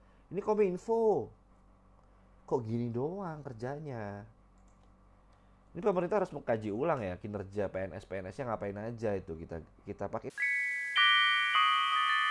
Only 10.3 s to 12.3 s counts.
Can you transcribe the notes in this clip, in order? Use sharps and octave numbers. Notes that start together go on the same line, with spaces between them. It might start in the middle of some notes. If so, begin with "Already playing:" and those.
G#6 B6 C#7
D6 F#6 A#6 B6 D7 G7
C#6 D#6 C7 F#7
D#6 A6
A6